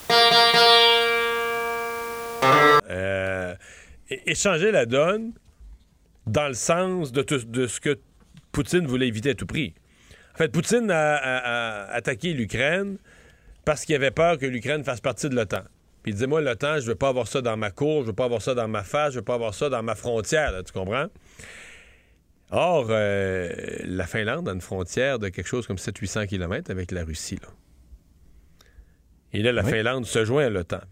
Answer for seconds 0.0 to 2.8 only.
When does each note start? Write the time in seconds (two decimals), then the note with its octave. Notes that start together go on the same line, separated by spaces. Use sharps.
0.10 A#3
0.31 A#3
0.54 A#3
2.42 C3
2.52 D3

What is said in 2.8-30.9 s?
Euh, et, changer la donne dans le sens de ce que Poutine voulait éviter à tout prix. En fait, Poutine a attaqué l'Ukraine parce qu'il avait peur que l'Ukraine fasse partie de l'OTAN. Puis il disait, moi, l'OTAN, je veux pas avoir ça dans ma cour, je veux pas avoir ça dans ma face, je veux pas avoir ça dans ma frontière, tu comprends? Or, euh, la Finlande a une frontière de quelque chose comme 700-800 km avec la Russie. Là. Et là, la Finlande se joint à l'OTAN.